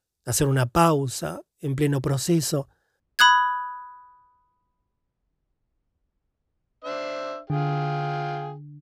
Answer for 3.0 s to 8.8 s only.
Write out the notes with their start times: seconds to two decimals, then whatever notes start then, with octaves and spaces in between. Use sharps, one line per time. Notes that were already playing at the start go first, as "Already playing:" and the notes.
3.19 B5 D#6 F#6 G#6
6.84 D4 C5 E5
7.50 D3 F4 G#4 G5